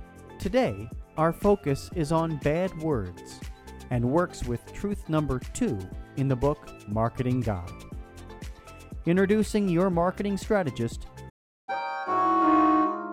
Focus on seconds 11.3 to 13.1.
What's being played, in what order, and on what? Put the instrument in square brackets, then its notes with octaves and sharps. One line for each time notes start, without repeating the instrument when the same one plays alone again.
[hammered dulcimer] A#4 C#5 D#5 [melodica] G5
[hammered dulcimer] G#2 E4 [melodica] F#4
[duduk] D#4 [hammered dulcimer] F4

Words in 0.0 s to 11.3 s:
Today, our focus is on bad words and works with truth number two in the book Marketing God. Introducing your marketing strategist,